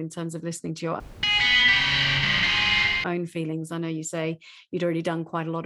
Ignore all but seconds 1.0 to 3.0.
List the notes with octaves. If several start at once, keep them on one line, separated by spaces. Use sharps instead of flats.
G#4
B3
C#3 G4
G2 F3
F4 G#4